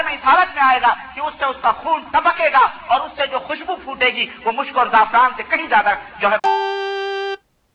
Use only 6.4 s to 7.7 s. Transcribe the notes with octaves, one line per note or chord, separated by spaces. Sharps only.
G4 G5 A5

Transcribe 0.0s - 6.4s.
میں اس حالت میں آئے گا کہ اس سے اس کا خون ٹپکے گا اور اس سے جو خوشبو پھوٹے گی وہ مشک اور زعفران سے کہیں زیادہ جو ہے